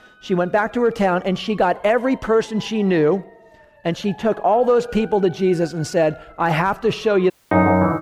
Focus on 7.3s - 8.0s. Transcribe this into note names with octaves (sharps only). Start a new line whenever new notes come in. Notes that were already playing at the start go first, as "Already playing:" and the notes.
F#2 D#4
F#2
E3